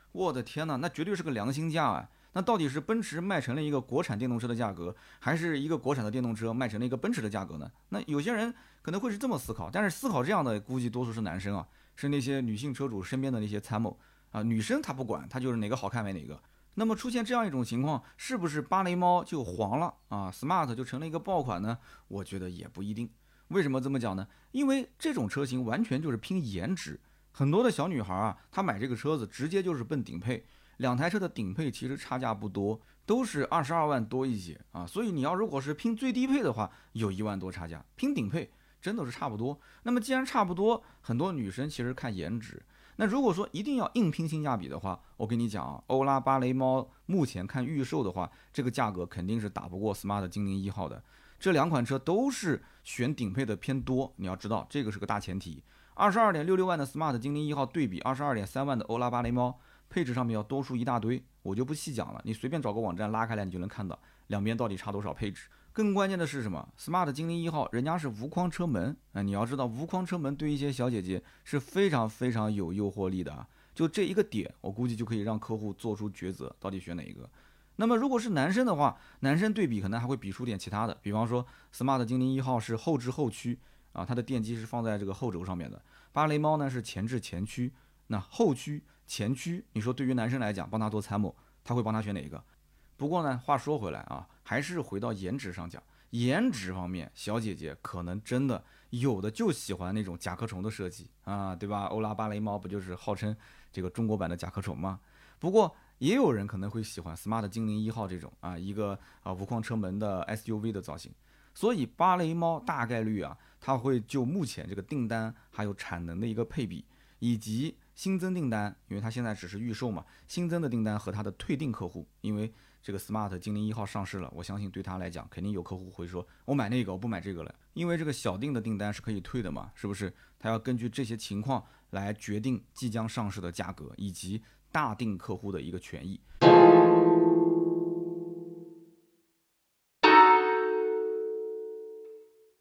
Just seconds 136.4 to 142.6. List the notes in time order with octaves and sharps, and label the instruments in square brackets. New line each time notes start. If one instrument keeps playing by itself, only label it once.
[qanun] E3 F3 G#3 A3
[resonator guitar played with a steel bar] D#4 F#4 A4 A#5